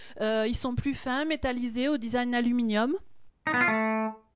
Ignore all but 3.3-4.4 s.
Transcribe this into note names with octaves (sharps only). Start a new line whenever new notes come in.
D#4
B3
F4
A3